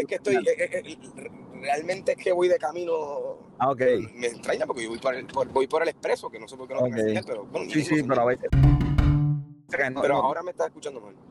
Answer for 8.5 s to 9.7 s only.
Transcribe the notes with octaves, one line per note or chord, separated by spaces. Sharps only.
C#3
D3
D3
D3